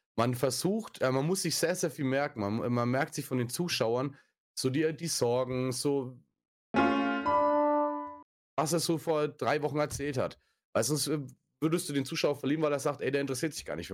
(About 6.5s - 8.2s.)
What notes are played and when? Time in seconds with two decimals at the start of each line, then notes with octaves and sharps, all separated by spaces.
6.74 A3 C#4 F4
7.26 D4 B5